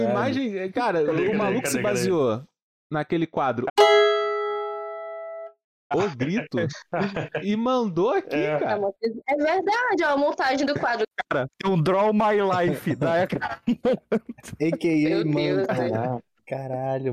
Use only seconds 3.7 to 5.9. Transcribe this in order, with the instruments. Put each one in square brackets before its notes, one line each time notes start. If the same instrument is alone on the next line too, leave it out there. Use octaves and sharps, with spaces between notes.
[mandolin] G#4 E5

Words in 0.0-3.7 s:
imagem. Cara, Cadê, o cadê, maluco cadê, se baseou naquele quadro